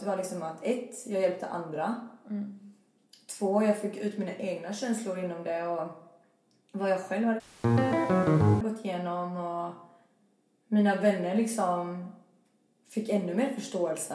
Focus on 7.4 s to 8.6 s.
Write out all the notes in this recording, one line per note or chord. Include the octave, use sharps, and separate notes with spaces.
A#2
C4
E4
F#3
D#3
G#2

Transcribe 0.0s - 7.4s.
var liksom att ett, jag hjälpte andra. Två, jag fick ut mina egna känslor inom det och vad jag själv hade